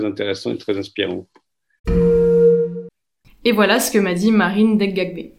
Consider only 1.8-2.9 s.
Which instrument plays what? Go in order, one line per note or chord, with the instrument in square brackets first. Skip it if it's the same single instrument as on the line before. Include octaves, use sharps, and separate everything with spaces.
[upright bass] F3 [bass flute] A#4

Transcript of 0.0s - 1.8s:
intéressant et très inspirant.